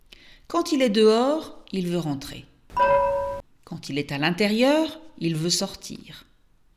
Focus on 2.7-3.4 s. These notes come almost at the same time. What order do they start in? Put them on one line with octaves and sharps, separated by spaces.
B5 C#5 A#5